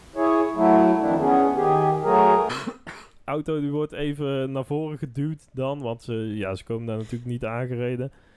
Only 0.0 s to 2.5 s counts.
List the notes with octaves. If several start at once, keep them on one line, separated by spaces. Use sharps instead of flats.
E4 G#4 C#5
F#3 A3 E4
F2 D#3 D4 E4
B3 C#4 G#4
D#3 G4 G#4
F#3 A3 G#4 A#4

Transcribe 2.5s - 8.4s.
Auto die wordt even naar voren geduwd dan. Want ze, ja, ze komen daar natuurlijk niet aangereden.